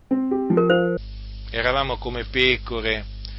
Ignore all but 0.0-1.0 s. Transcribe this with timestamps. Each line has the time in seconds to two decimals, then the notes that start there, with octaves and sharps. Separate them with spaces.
0.11 C4
0.31 G4
0.50 F3
0.57 A#4
0.69 F4 C5